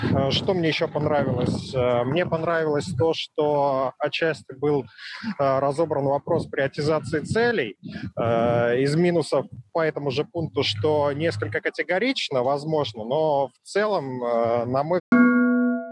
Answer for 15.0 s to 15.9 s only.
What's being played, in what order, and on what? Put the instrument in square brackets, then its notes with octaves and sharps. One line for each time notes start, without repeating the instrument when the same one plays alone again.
[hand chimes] B3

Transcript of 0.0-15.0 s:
что мне еще понравилось? Мне понравилось то, что отчасти был разобран вопрос приоритизации целей. Из минусов по этому же пункту, что несколько категорично, возможно, но в целом, на мой